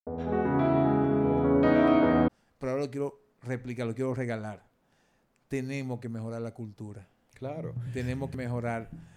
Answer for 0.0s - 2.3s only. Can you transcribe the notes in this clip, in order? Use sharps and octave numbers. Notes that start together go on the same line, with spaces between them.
E2
G#3
F#4
C#3
E4
C#3
G#3
G#3
E2
C#4
B3 D#4
E4
B3
D#4
E2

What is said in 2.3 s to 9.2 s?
Pero ahora lo quiero replicar, lo quiero regalar. Tenemos que mejorar la cultura. Claro. Tenemos que mejorar